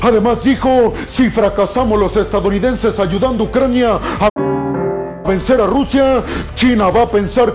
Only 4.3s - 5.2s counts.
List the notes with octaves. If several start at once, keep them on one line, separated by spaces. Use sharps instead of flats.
D#2 C#3 G3 C#4
C2 C3 F3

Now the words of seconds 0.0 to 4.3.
Además dijo, si fracasamos los estadounidenses ayudando a Ucrania a